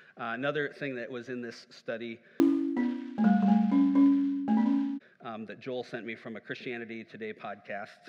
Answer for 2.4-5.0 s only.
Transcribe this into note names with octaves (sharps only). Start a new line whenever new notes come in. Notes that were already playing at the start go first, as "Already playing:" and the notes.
Already playing: C#4 E4
B3
A3
G3
G3
A3
C#4
C#4
A3
B3
C#4